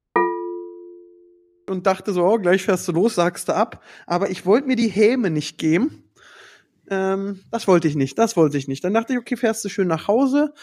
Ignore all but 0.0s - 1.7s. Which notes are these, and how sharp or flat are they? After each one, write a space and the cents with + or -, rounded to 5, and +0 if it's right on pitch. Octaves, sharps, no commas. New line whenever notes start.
F4 +0 A4 +0